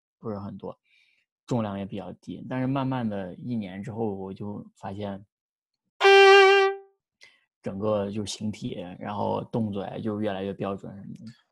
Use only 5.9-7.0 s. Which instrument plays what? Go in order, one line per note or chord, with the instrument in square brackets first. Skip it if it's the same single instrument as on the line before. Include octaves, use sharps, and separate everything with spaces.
[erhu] G4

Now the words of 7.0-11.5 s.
整个就形体，然后动作呀就越来越标准什么的，